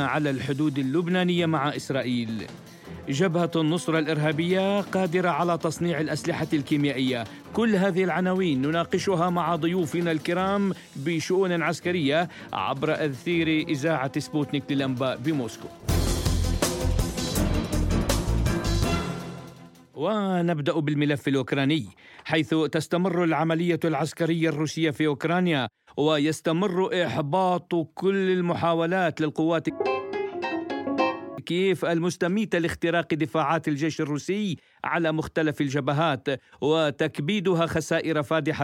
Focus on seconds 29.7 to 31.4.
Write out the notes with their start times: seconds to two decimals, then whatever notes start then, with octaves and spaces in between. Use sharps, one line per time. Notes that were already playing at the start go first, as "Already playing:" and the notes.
Already playing: C#4 E4
29.80 G#4
29.85 G4 C5 G5 C6
30.13 G4 G#4
30.33 F4
30.42 C5 G5 A#5
30.51 E4
30.70 C#4 G#4
30.87 C#4
30.98 E4 C5 G5 A#5